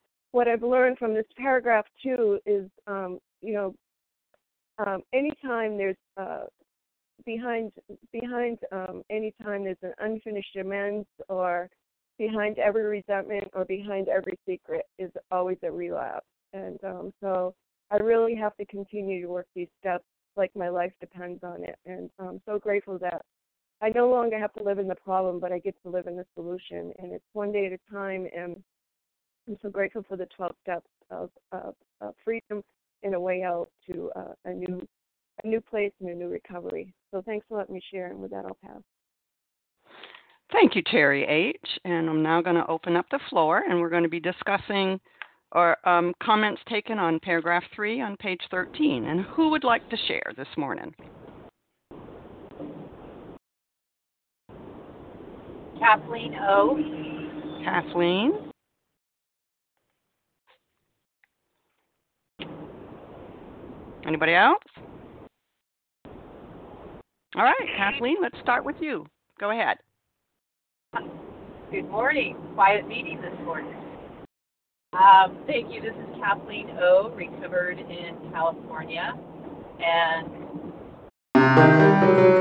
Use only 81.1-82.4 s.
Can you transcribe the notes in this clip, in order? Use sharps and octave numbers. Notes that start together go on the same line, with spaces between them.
C3
D#3
G3
F#3
F#3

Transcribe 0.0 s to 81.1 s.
what I've learned from this paragraph too is, um, you know, um, anytime there's uh, behind behind um, anytime there's an unfinished amends or behind every resentment or behind every secret is always a relapse. And um, so I really have to continue to work these steps like my life depends on it. And I'm so grateful that I no longer have to live in the problem, but I get to live in the solution. And it's one day at a time. And I'm so grateful for the 12 steps of, of, of freedom and a way out to uh, a new a new place and a new recovery. So thanks for letting me share. And with that, I'll pass. Thank you, Terry H. And I'm now going to open up the floor, and we're going to be discussing or um, comments taken on paragraph three on page 13. And who would like to share this morning? Kathleen O. Kathleen. Anybody else? All right, Kathleen, let's start with you. Go ahead. Good morning. Quiet meeting this morning. Um, thank you. This is Kathleen O, recovered in California. And